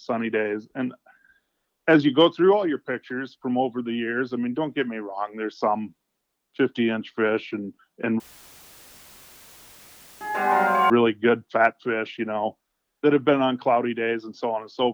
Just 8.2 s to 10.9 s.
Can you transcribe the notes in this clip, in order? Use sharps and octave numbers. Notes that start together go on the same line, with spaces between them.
G#4
G3 G#3 B3
F#3 G#3 C5 F5
C#5 F#5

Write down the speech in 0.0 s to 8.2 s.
sunny days. And as you go through all your pictures from over the years, I mean, don't get me wrong, there's some 50 inch fish and, and